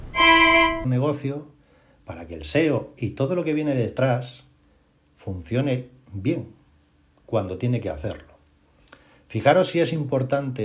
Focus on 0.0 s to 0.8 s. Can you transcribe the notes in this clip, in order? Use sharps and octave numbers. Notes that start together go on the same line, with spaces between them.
E4 B5 C6 D7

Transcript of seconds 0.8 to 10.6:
negocio para que el SEO y todo lo que viene detrás funcione bien cuando tiene que hacerlo. Fijaros si es importante